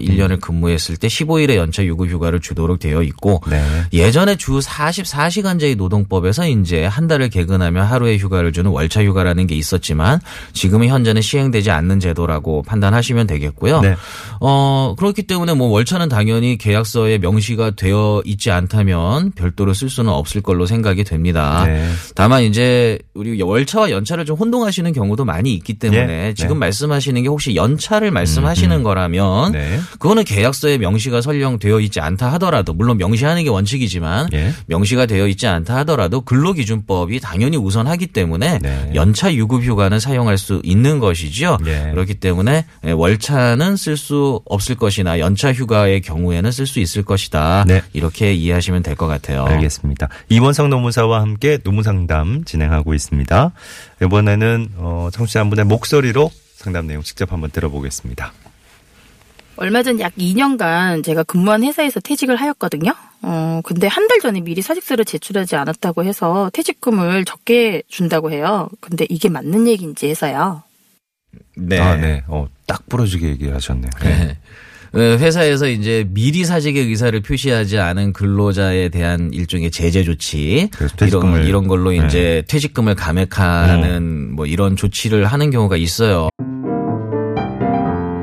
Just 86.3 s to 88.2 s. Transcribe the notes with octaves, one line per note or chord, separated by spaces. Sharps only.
C3
D#3 G3 A#3
A2
A3 D4
C2 G5
C3 G3 A#3 F5
G5
F2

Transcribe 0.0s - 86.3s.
1년을 근무했을 때 15일의 연차 유급 휴가를 주도록 되어 있고 네. 예전에 주 44시간제의 노동법에서 이제 한 달을 개근하면 하루의 휴가를 주는 월차 휴가라는 게 있었지만 지금은 현재는 시행되지 않는 제도라고 판단하시면 되겠고요. 네. 어, 그렇기 때문에 뭐 월차는 당연히 계약서에 명시가 되어 있지 않다면 별도로 쓸쓸 수는 없을 걸로 생각이 됩니다. 네. 다만 이제 우리 월차와 연차를 좀 혼동하시는 경우도 많이 있기 때문에 네. 지금 네. 말씀하시는 게 혹시 연차를 말씀하시는 음, 거라면 네. 그거는 계약서에 명시가 설령되어 있지 않다 하더라도 물론 명시하는 게 원칙이지만 예. 명시가 되어 있지 않다 하더라도 근로기준법이 당연히 우선하기 때문에 네. 연차 유급 휴가는 사용할 수 있는 것이죠. 예. 그렇기 때문에 월차는 쓸 수 없을 것이나 연차 휴가의 경우에는 쓸 수 있을 것이다. 네. 이렇게 이해하시면 될 것 같아요. 알겠습니다. 이원성 노무사와 함께 노무상담 진행하고 있습니다. 이번에는 어, 청취자 한 분의 목소리로 상담 내용 직접 한번 들어보겠습니다. 얼마 전 약 2년간 제가 근무한 회사에서 퇴직을 하였거든요. 어, 근데 한 달 전에 미리 사직서를 제출하지 않았다고 해서 퇴직금을 적게 준다고 해요. 근데 이게 맞는 얘기인지 해서요. 네. 아, 네. 어, 딱 부러지게 얘기하셨네요. 네. 어, 회사에서 이제 미리 사직의 의사를 표시하지 않은 근로자에 대한 일종의 제재 조치 이런 이런 걸로 네. 이제 퇴직금을 감액하는 뭐 이런 조치를 하는 경우가 있어요.